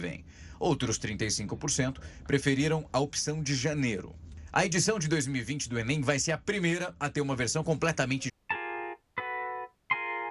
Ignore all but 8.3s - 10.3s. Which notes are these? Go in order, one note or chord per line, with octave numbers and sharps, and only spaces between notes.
F4 G4 G#4 A#4 A5
F#4 A4 B4
F4 G#4 A#4 G#5 C6